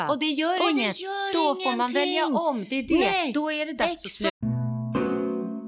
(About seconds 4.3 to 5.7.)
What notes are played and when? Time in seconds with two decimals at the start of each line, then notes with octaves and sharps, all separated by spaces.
4.43 B2 A3
4.95 F#3 B3 C#4 C5